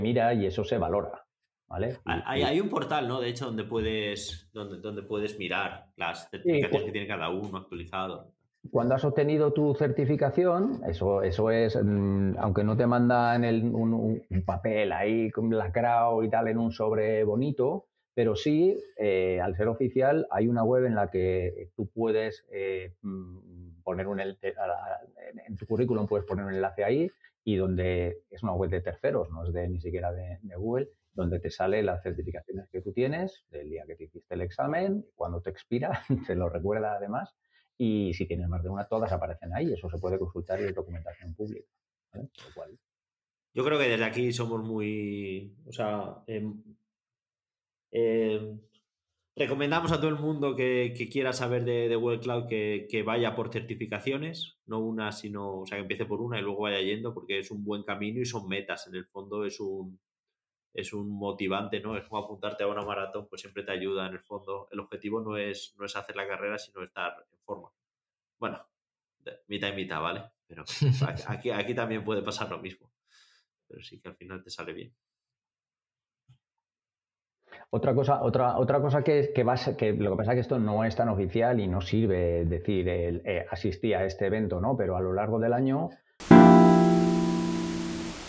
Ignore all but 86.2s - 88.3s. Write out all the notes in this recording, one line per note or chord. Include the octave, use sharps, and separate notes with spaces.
F3 A#3 D4 E4 F4 G4